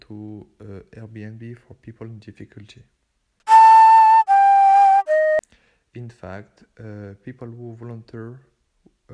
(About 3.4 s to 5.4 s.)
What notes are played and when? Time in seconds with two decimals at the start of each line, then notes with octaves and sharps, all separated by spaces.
3.49 A5
4.28 G5
5.08 D#5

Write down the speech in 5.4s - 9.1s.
In fact, uh, people who volunteer, uh,